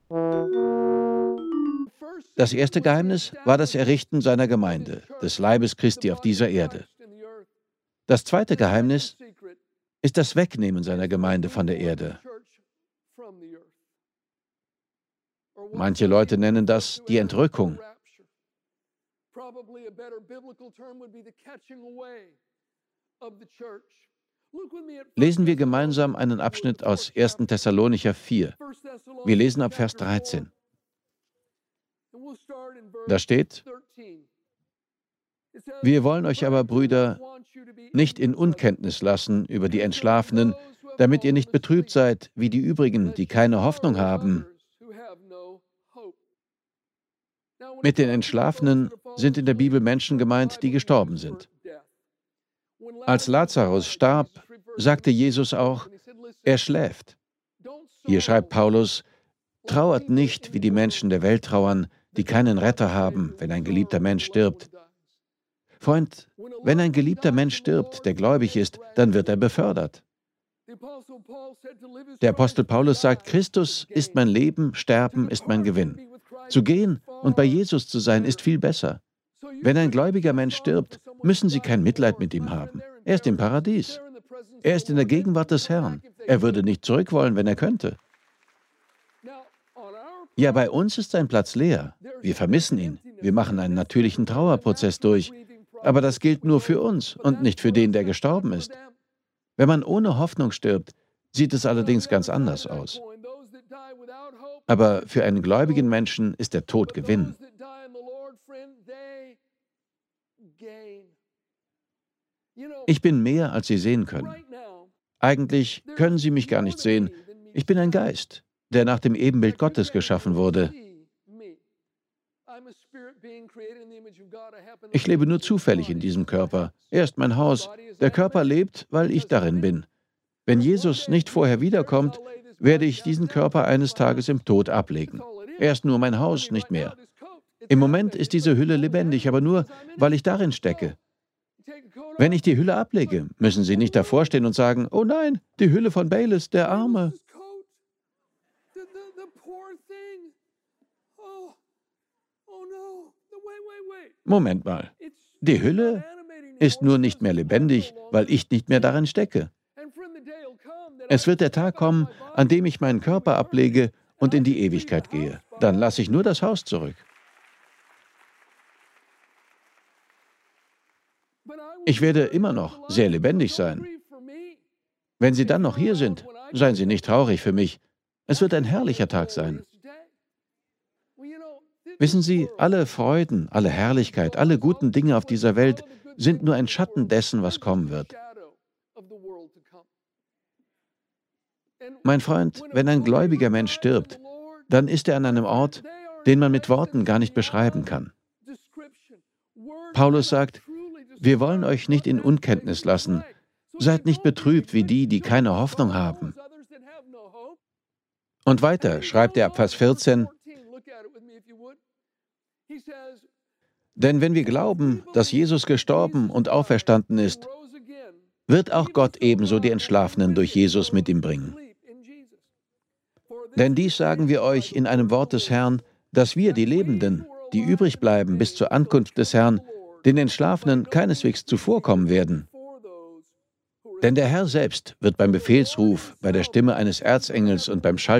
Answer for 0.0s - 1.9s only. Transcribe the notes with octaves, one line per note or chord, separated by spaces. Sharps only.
E3
F#4
A#3 F#4
E4
D4
C#4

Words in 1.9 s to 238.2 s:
Das erste Geheimnis war das Errichten seiner Gemeinde, des Leibes Christi auf dieser Erde. Das zweite Geheimnis ist das Wegnehmen seiner Gemeinde von der Erde. Manche Leute nennen das die Entrückung. Lesen wir gemeinsam einen Abschnitt aus 1. Thessalonicher 4. Wir lesen ab Vers 13. Da steht, wir wollen euch aber, Brüder, nicht in Unkenntnis lassen über die Entschlafenen, damit ihr nicht betrübt seid wie die übrigen, die keine Hoffnung haben. Mit den Entschlafenen sind in der Bibel Menschen gemeint, die gestorben sind. Als Lazarus starb, sagte Jesus auch, er schläft. Hier schreibt Paulus, trauert nicht, wie die Menschen der Welt trauern, die keinen Retter haben, wenn ein geliebter Mensch stirbt. Freund, wenn ein geliebter Mensch stirbt, der gläubig ist, dann wird er befördert. Der Apostel Paulus sagt, Christus ist mein Leben, Sterben ist mein Gewinn. Zu gehen und bei Jesus zu sein ist viel besser. Wenn ein gläubiger Mensch stirbt, müssen Sie kein Mitleid mit ihm haben. Er ist im Paradies. Er ist in der Gegenwart des Herrn. Er würde nicht zurück wollen, wenn er könnte. Ja, bei uns ist sein Platz leer. Wir vermissen ihn. Wir machen einen natürlichen Trauerprozess durch. Aber das gilt nur für uns und nicht für den, der gestorben ist. Wenn man ohne Hoffnung stirbt, sieht es allerdings ganz anders aus. Aber für einen gläubigen Menschen ist der Tod Gewinn. Ich bin mehr, als Sie sehen können. Eigentlich können Sie mich gar nicht sehen. Ich bin ein Geist, der nach dem Ebenbild Gottes geschaffen wurde. Ich lebe nur zufällig in diesem Körper. Er ist mein Haus. Der Körper lebt, weil ich darin bin. Wenn Jesus nicht vorher wiederkommt, werde ich diesen Körper eines Tages im Tod ablegen. Er ist nur mein Haus, nicht mehr. Im Moment ist diese Hülle lebendig, aber nur, weil ich darin stecke. Wenn ich die Hülle ablege, müssen Sie nicht davor stehen und sagen, oh nein, die Hülle von Bayless, der Arme. Moment mal. Die Hülle ist nur nicht mehr lebendig, weil ich nicht mehr darin stecke. Es wird der Tag kommen, an dem ich meinen Körper ablege und in die Ewigkeit gehe. Dann lasse ich nur das Haus zurück. Ich werde immer noch sehr lebendig sein. Wenn Sie dann noch hier sind, seien Sie nicht traurig für mich. Es wird ein herrlicher Tag sein. Wissen Sie, alle Freuden, alle Herrlichkeit, alle guten Dinge auf dieser Welt sind nur ein Schatten dessen, was kommen wird. Mein Freund, wenn ein gläubiger Mensch stirbt, dann ist er an einem Ort, den man mit Worten gar nicht beschreiben kann. Paulus sagt, wir wollen euch nicht in Unkenntnis lassen. Seid nicht betrübt wie die, die keine Hoffnung haben. Und weiter schreibt er ab Vers 14, denn wenn wir glauben, dass Jesus gestorben und auferstanden ist, wird auch Gott ebenso die Entschlafenen durch Jesus mit ihm bringen. Denn dies sagen wir euch in einem Wort des Herrn, dass wir, die Lebenden, die übrig bleiben bis zur Ankunft des Herrn, den Entschlafenen keineswegs zuvorkommen werden. Denn der Herr selbst wird beim Befehlsruf, bei der Stimme eines Erzengels und beim Schall